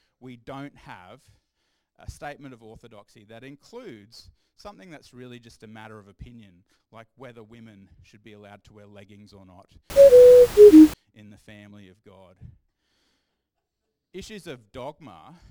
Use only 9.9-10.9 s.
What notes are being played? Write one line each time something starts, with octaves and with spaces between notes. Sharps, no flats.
C#5
B4
G#4
D#4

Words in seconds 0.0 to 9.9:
We don't have a statement of orthodoxy that includes something that's really just a matter of opinion, like whether women should be allowed to wear leggings or not